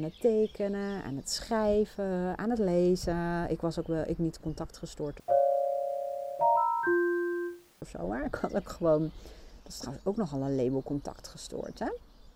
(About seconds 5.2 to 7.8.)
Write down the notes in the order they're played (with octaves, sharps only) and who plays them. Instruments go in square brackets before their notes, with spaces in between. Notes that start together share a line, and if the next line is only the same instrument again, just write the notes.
[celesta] C#5 D5 F5
D5 E5 F5 A#5
A#5 B5 E6
F4 C6 G6